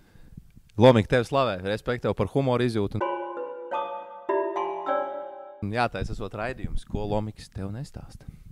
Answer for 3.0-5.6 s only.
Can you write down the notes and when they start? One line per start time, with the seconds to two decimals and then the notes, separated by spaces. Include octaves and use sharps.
3.01 F4 C5 C#5 G#5 B5 C6
3.37 B4
3.71 C#5 F5 A5 D6 D#6
4.29 E4 F4 G4 D5 E5 B5
4.56 F5 G#5 A5 C6 C#6
4.86 C#5 D5 G5 G#5 E6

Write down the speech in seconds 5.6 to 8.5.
Un jā, tā es esmu raidījums, ko Lomīgs tev nestāsta.